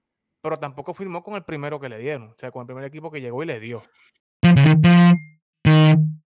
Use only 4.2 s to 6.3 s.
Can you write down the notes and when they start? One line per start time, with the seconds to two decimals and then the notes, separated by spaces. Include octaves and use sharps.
4.44 F3
4.56 C#3
4.64 D#3
4.84 F3
5.66 D#3